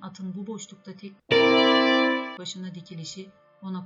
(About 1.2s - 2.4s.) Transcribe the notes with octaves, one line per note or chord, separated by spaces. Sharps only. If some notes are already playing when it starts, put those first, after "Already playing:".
C4 E4 A#4 D5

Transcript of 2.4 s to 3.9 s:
başına dikilişi ona